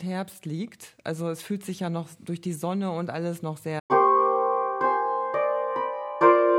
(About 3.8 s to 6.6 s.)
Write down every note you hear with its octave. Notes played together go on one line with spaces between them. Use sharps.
A#3 G4 C5 C#6
C5 G#5
D5 D#5
B5
F4 A#4 C5 D5